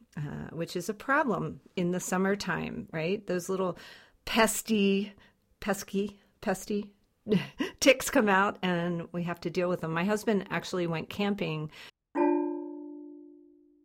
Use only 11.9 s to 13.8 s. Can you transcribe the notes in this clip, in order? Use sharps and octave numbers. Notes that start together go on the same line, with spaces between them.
D4 E4 F4 C#5 D5 A5